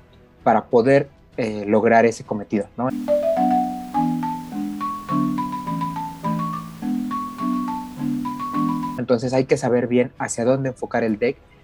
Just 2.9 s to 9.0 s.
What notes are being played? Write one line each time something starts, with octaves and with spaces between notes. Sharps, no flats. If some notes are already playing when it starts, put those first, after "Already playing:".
Already playing: G#3 B3 D4
D5
E5
F#3 B3 D4 F#5
F#5
E3 B3 D4 G#5
A5
G#3 D4
C#6
D3 F#3 B3 D4 C#6
B5
B5
E3 A3 C#4 B5
B5
A5
E3 A3 D4 B5
C#6
D6
G#3 B3 D4
C#6
F#3 B3 D4 C#6
C#6
A5
D3 G#3 B3 D4
B5
C#6
E3 G#3 B3 D4 C#6
B5
B5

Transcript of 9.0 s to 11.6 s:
Entonces hay que saber bien hacia dónde enfocar el deck